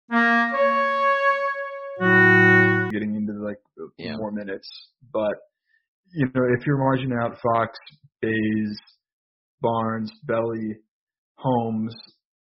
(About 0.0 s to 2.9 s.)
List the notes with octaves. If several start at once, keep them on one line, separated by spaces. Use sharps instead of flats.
A#3
C#5
A2 F#3 F#4